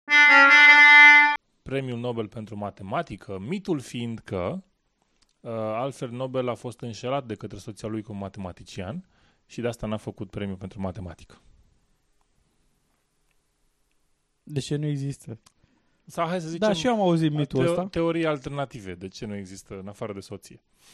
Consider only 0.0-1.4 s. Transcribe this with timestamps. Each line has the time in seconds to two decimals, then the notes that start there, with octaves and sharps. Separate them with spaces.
0.10 D4
0.29 C#4
0.49 D4
0.68 D4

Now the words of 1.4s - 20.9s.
premiul Nobel pentru matematică, mitul fiind că uh, Alfred Nobel a fost înșelat de către soția lui cu un matematician și de asta n-a făcut premiul pentru matematică. De ce nu există? Sau hai să zicem... Da, și eu am auzit mitul teo- ăsta. Teorii alternative. De ce nu există în afară de soție?